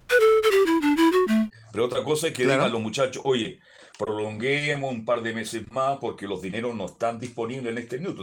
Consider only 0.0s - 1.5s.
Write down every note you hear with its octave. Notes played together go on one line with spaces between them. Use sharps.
B4
A4
A4
G4
E4
D4
E4
F#4
A3